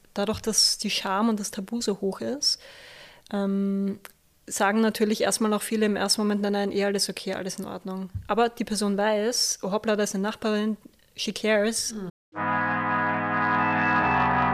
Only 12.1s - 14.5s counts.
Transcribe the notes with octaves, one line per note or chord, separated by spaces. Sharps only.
G#2 E3 G#3 B3
A5
D#2 C#3 F#3 B3 A5